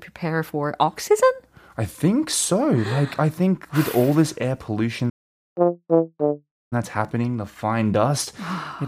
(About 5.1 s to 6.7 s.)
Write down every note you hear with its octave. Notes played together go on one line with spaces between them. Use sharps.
F3
E3
D3